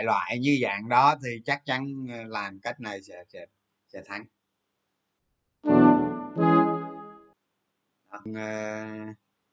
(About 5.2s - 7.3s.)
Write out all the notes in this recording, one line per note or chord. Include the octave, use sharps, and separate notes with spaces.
E2 B2 F#3 A3 D4
E3 G#3 C#4 G#4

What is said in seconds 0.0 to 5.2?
loại như dạng đó thì chắc chắn ờ, làm cách này sẽ sẽ sẽ thắng.